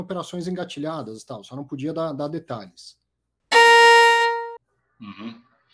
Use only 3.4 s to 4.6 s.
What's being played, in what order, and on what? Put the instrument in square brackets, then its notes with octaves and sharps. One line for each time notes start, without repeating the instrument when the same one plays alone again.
[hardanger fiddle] A#4